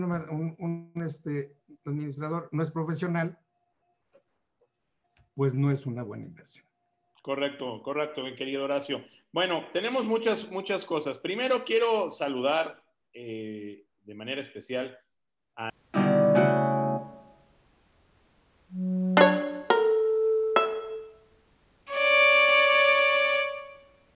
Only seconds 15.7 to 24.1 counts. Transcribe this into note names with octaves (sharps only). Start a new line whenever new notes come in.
B2 D3 D#3 G3 D#4 E4
C#3 A3 E4 F#4
F#3
D4 C#5
A4 A#4
E5
C#5 D5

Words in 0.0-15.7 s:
un, este, administrador no es profesional, pues no es una buena inversión. Correcto, correcto, mi querido Horacio. Bueno, tenemos muchas, muchas cosas. Primero quiero saludar eh, de manera especial a